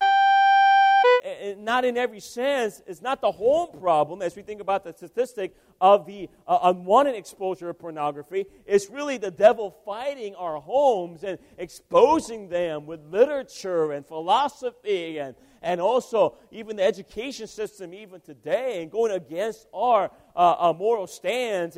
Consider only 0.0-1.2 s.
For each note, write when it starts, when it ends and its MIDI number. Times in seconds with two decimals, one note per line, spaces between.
0.02 1.02 79
1.04 1.16 71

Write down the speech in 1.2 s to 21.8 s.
not in every sense, is not the home problem as we think about the statistic of the uh, unwanted exposure of pornography. It's really the devil fighting our homes and exposing them with literature and philosophy and, and also even the education system, even today, and going against our, uh, moral stands